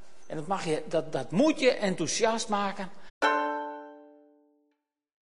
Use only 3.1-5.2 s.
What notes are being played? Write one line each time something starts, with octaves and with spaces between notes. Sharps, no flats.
D4 A4 G5 C6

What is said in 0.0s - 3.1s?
En dat, mag je, dat, dat moet je enthousiast maken